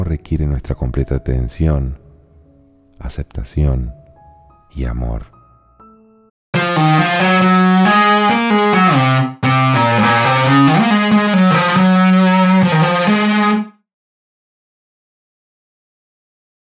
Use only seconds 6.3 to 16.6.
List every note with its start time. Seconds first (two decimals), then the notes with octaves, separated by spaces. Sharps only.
6.55 F3
6.76 D#3
6.98 F3
7.20 F#3
7.42 F#3
7.85 G#3
8.29 A#3
8.50 G#3
8.73 F#3
8.94 C3
9.44 C3
9.74 A#2
9.98 G#2
10.03 A#2
10.25 C3
10.46 C#3
10.67 D#3
10.80 A#3
10.90 G#3
11.12 G#3
11.33 F#3
11.51 D#3
11.54 F3
11.77 F#3
12.63 F3
12.72 D#3
12.82 F3
13.07 G#3